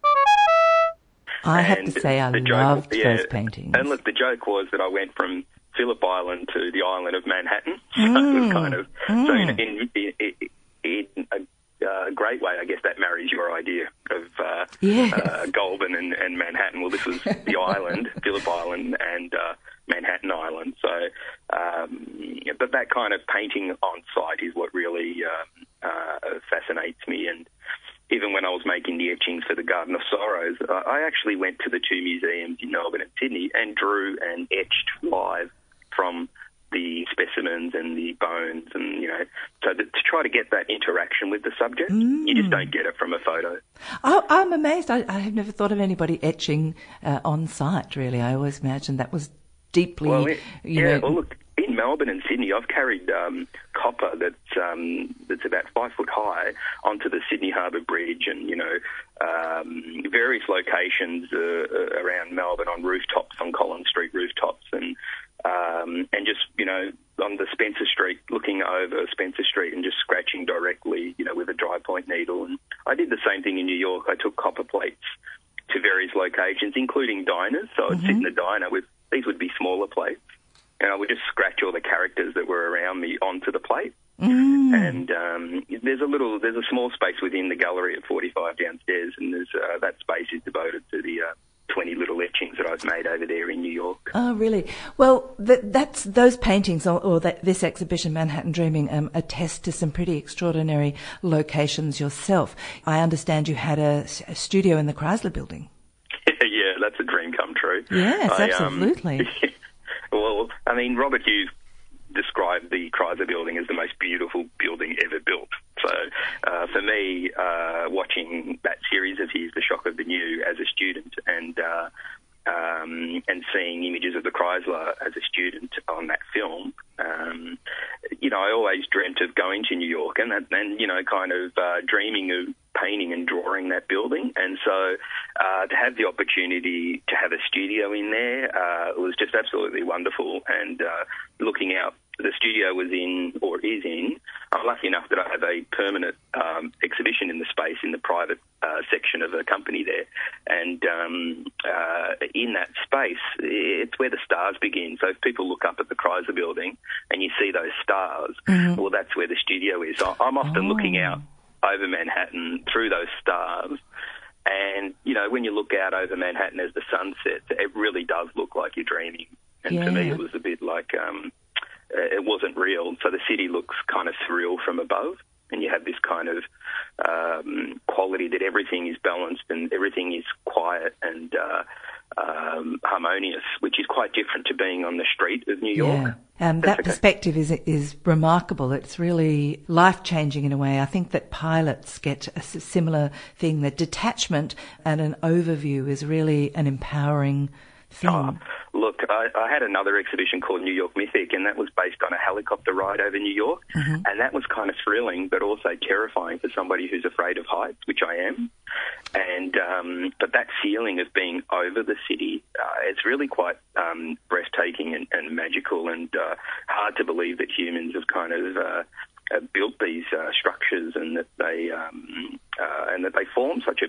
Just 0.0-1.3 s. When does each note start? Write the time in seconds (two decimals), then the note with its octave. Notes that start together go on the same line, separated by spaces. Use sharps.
0.04 D5
0.15 C#5
0.26 G#5
0.36 G#5
0.47 E5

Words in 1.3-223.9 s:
I have to say I the joke- loved yeah, those paintings. And look, the joke was that I went from Phillip Island to the island of Manhattan. So it was kind of so in, in, in, in a uh, great way, I guess that marries your idea of uh, Yes. uh, Goulburn and, and Manhattan. Well, this was the island, Phillip Island, and uh, Manhattan Island. So, um, but that kind of painting on site is what really um, uh, fascinates me. And even when I was making the etchings for the Garden of Sorrows, I actually went to the two museums in Melbourne and Sydney and drew and etched live from the specimens and the bones and you know so that, to try to get that interaction with the subject you just don't get it from a photo I, I'm amazed. I, I have never thought of anybody etching uh, on site. Really, I always imagined that was deeply. Well, it, you yeah. know, Well, look, in Melbourne and Sydney, I've carried um, copper that's um, that's about five foot high onto the Sydney Harbour Bridge, and you know, um, various locations uh, uh, around Melbourne on rooftops, on Collins Street rooftops, and um, and just you know on the Spencer Street, looking over Spencer Street and just scratching directly, you know, with a dry point needle. And I did the same thing in New York. I took copper plates to various locations, including diners. So I'd sit in the diner with these would be smaller plates, and I would just scratch all the characters that were around me onto the plate. And um, there's a little, there's a small space within the gallery at 45 downstairs, and there's uh, that space is devoted to the uh, 20 little etchings that I've made over there in New York. Oh, really? Well, th- that's those paintings or, or that, this exhibition, Manhattan Dreaming, um, attest to some pretty extraordinary locations yourself. I understand you had a studio in the Chrysler Building. Yes, I, um, absolutely. Um, well, I mean, Robert Hughes described the Chrysler Building as the most beautiful building ever built. So uh, for me, uh, watching that series of his, The Shock of the New, as a student, and uh, um, and seeing images of the Chrysler as a student on that film, um, you know, I always dreamt of going to New York and and you know, kind of uh, dreaming of painting and drawing that building. And so uh, to have the opportunity to have a studio in there uh, was just absolutely wonderful. And uh, looking out, the studio was in or is in. I'm lucky enough that I have a permanent um, exhibition in the space in the private uh, section of a company there. And um, uh, in that space, it's where the stars begin. So if people look up at the Chrysler building and you see those stars, mm-hmm. well, that's where the studio is. I'm often oh. looking out over Manhattan through those stars. And, you know, when you look out over Manhattan as the sun sets, it really does look like you're dreaming. And yeah. to me, it was a bit like um, it wasn't real. So the city looks kind of surreal from above. And you have this kind of um, quality that everything is balanced and everything is quiet and uh, um, harmonious, which is quite different to being on the street of New York. Yeah. Um, that okay. perspective is is remarkable. It's really life changing in a way. I think that pilots get a similar thing. The detachment and an overview is really an empowering thing. Oh, look, I, I, had another exhibition called New York Mythic, and that was based on a helicopter ride over New York, mm-hmm. and that was kind of thrilling, but also terrifying for somebody who's afraid of heights, which I am. And um, but that feeling of being over the city, uh, it's really quite um, breathtaking and, and, magical, and uh, hard to believe that humans have kind of. Uh, built these uh, structures and that they um, uh, and that they form such a